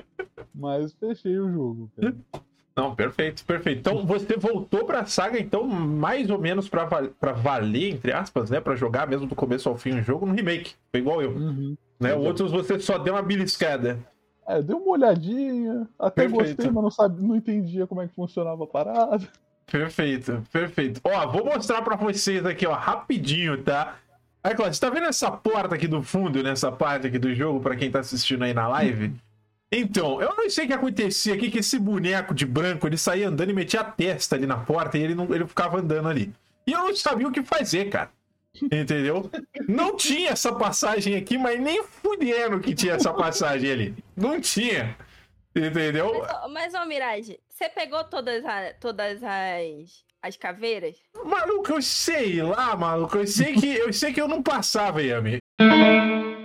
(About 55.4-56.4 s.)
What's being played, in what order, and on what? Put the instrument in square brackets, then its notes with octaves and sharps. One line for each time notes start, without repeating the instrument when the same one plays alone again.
[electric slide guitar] A3
D#4
A3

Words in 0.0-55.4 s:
Mas fechei o jogo, cara. Não, perfeito, perfeito. Então você voltou pra saga, então, mais ou menos pra, val- valer, entre aspas, né? Pra jogar mesmo do começo ao fim o jogo no remake. Foi igual eu. Uhum. Né? Outros você só deu uma beliscada. É, dei uma olhadinha, até Perfeito. gostei, mas não, sabia, não entendia como é que funcionava a parada. Perfeito, perfeito. Ó, vou mostrar pra vocês aqui, ó, rapidinho, tá? Aí, Cláudio, você tá vendo essa porta aqui do fundo, nessa parte aqui do jogo, pra quem tá assistindo aí na live? Então, eu não sei o que acontecia aqui, que esse boneco de branco, ele saía andando e metia a testa ali na porta e ele, não, ele ficava andando ali. E eu não sabia o que fazer, cara. Entendeu? Não tinha essa passagem aqui, mas nem fudendo que tinha essa passagem ali. Não tinha. Entendeu? Mas, ô- Mirage, você pegou todas, a- todas as, as caveiras? Maluco, eu sei lá, maluco. Eu sei que eu sei que eu não passava, Yami.